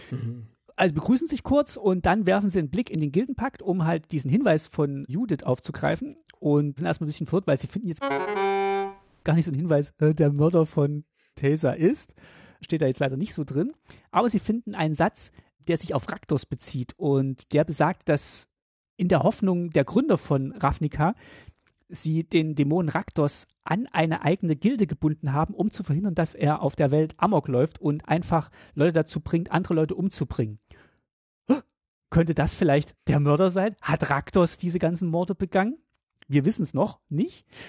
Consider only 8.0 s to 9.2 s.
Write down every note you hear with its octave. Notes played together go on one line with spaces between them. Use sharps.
C#4
C#3
F#3
G#3
G3